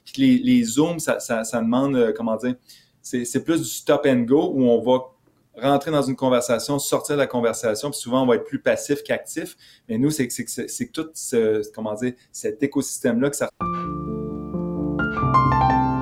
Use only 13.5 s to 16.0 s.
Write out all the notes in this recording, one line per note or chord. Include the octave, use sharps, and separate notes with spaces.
F3 D6
D2
A3
D3
F3
D2
A3 F6
D6
C2
C6
C2
A5
G5
C3 A5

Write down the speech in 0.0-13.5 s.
les, les Zooms, ça, ça, ça demande, euh, comment dire, c'est plus du stop and go où on va rentrer dans une conversation, sortir de la conversation, puis souvent on va être plus passif qu'actif. Mais nous, c'est que c'est tout ce, comment dire, cet écosystème-là